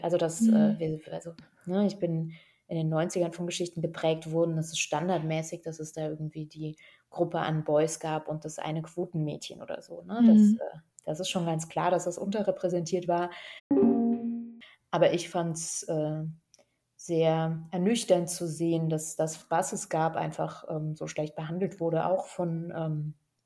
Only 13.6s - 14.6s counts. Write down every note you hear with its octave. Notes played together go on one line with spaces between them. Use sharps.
C#4
G4
A#3